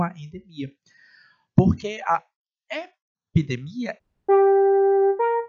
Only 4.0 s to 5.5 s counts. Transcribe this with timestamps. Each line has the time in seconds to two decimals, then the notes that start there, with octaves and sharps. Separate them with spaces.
4.28 G4
5.19 A#4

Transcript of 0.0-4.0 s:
a endemia. Porque a epidemia,